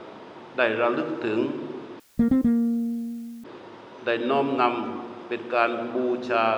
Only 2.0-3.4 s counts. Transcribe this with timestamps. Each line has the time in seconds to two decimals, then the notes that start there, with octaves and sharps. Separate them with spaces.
2.19 A#3
2.31 C4
2.44 A#3